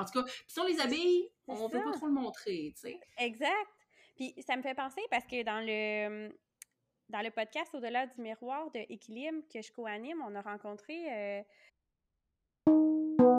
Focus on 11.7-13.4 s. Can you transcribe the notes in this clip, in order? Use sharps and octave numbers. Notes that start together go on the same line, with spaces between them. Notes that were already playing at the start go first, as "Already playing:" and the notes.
D#4
B3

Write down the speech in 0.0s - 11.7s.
En tout cas, si on les habille, on veut pas trop le montrer, sais. Exact. Puis ça me fait penser parce que dans le dans le podcast Au-delà du miroir de Équilibre que je co-anime, on a rencontré euh,